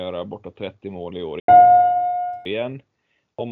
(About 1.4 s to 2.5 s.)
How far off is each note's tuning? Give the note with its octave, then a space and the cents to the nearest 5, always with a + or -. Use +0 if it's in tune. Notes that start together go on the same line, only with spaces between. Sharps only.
F5 +40